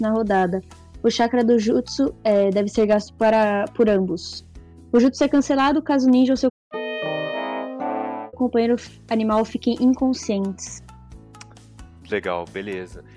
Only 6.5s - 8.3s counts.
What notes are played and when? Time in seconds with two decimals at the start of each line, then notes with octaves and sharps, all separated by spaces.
6.74 B3 A4 D#5
7.02 C3 D#3 A#4 D5
7.33 G#3 A#3 C4 E4
7.80 A2 D4 F#5 A5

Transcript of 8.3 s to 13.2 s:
companheiro animal fiquem inconscientes. Legal, beleza.